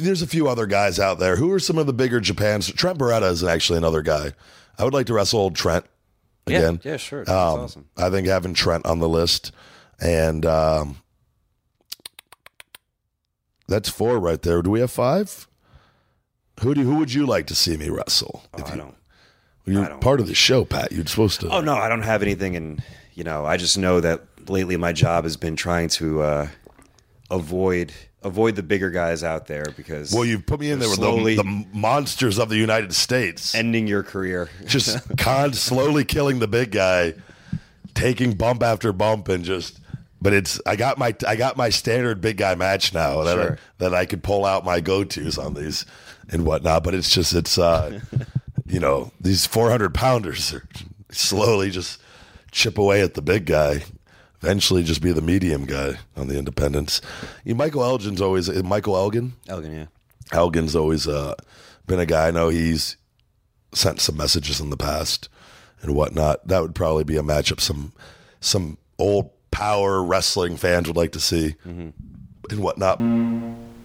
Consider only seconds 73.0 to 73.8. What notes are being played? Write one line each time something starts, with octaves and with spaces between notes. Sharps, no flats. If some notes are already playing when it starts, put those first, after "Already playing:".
Already playing: A#2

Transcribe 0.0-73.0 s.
There's a few other guys out there. Who are some of the bigger Japans? Trent Beretta is actually another guy. I would like to wrestle old Trent again. Yeah, yeah, sure. That's Um, awesome. I think having Trent on the list, and um, that's four right there. Do we have five? Who do who would you like to see me wrestle? Oh, If I you- don't. You're I don't- part of the show, Pat. You're supposed to. Oh no, I don't have anything, and you know, I just know that lately my job has been trying to uh, avoid avoid the bigger guys out there because Well, you've put me in there with the, the monsters of the United States. ending your career. just con slowly killing the big guy, taking bump after bump, and just. But it's I got my I got my standard big guy match now that Sure. I, that I could pull out my go tos on these and whatnot. But it's just it's uh you know these four hundred pounders are slowly just chip away at the big guy. Eventually, just be the medium guy on the independents. You, Michael Elgin's always Michael Elgin. Elgin, yeah. Elgin's always uh, been a guy. I know he's sent some messages in the past and whatnot. That would probably be a matchup some some old power wrestling fans would like to see and whatnot.